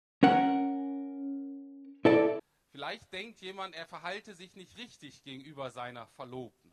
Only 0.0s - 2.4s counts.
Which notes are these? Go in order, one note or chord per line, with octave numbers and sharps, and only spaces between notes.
C#4 A#4 F#5
E4 A4 D5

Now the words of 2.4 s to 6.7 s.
Vielleicht denkt jemand, er verhalte sich nicht richtig gegenüber seiner Verlobten.